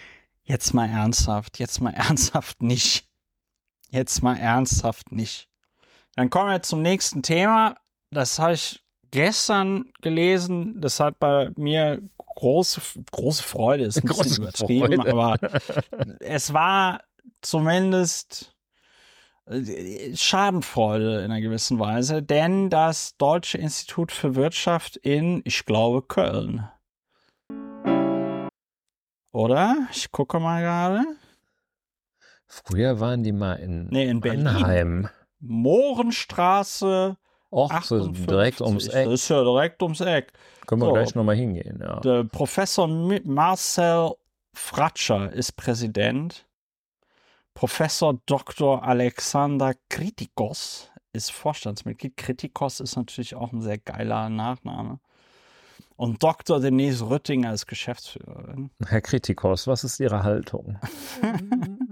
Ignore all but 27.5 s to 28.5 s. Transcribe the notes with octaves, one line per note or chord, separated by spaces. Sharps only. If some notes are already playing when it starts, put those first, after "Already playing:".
Already playing: A3 C#4
C#3 G3 C#4 E4